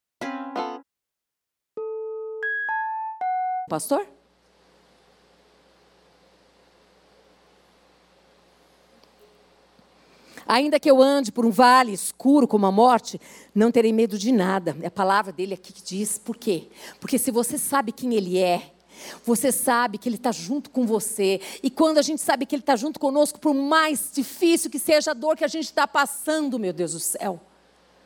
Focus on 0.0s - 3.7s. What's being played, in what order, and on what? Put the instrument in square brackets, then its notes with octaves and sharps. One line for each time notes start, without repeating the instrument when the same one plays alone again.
[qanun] C4 C#4 B4 [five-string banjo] F5
[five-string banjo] B3 F4 A4
[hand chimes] A4
G#6
A5
F#5